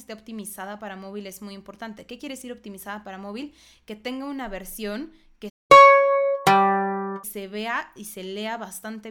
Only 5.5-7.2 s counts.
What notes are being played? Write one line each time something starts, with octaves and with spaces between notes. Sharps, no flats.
C#5
G3